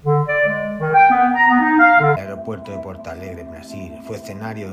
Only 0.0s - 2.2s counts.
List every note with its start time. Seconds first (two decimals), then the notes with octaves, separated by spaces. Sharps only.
0.03 D3
0.26 D5
0.48 G#3
0.79 D#3
0.94 G5
1.10 B3
1.35 A#5
1.48 B3
1.60 D#4
1.79 F5
2.00 D3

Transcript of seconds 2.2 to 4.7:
aeropuerto de Porto Alegre, Brasil, fue escenario de